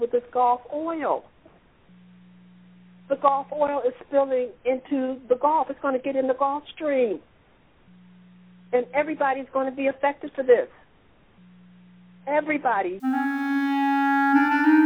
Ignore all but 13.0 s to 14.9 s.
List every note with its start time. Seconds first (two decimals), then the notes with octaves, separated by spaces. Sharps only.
13.03 C4
13.13 C#4
14.34 D4
14.50 D4
14.64 D#4